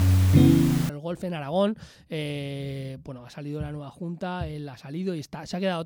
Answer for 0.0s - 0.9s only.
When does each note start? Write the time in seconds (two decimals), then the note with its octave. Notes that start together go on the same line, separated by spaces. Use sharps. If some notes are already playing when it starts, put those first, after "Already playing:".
Already playing: F#2
0.33 C#3 E3 B3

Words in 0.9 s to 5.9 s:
el golf en Aragón. eh, bueno, ha salido la nueva junta, él ha salido y está, se ha quedado